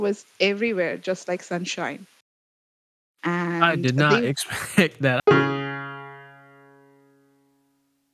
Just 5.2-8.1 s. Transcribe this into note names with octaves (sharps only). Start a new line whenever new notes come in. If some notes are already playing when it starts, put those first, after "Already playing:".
C#3 G#4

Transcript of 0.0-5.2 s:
was everywhere, just like sunshine. And I did not they- expect that.